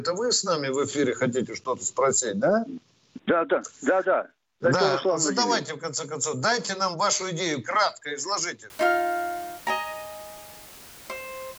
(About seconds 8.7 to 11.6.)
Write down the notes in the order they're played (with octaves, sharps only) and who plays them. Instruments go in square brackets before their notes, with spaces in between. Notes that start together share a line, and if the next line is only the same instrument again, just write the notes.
[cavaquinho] D#4 F4 F5
D#5 G#5 A#5
C5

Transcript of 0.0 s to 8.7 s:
Это вы с нами в эфире хотите что-то спросить, да? Да, да, да, да. Да, задавайте в конце концов. Дайте нам вашу идею, кратко изложите.